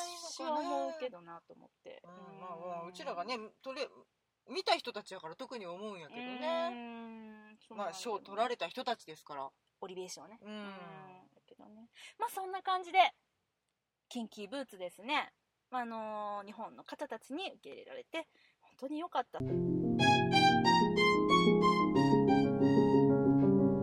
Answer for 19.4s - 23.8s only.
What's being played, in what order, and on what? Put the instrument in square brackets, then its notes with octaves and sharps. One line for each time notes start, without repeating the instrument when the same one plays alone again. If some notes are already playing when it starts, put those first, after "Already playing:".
Already playing: [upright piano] C3
F3
D#4
A#3
[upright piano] C3 [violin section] G#5
[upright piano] F3
[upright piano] D#4 [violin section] G5
[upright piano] A#3
[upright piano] F3 [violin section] A#5
[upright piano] G#3
[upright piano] G#4 [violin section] C6
[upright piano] D#4
[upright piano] F3 [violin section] C#6
[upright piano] G#3
[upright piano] G#4 [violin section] C6
[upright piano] D#4
[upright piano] C#3 [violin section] A#5
[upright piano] G#3
[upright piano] C#3 [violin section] G5
[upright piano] C#4
[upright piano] C#3 [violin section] A#5
[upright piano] G#3
C#3
C#4
C#3
G3
C#4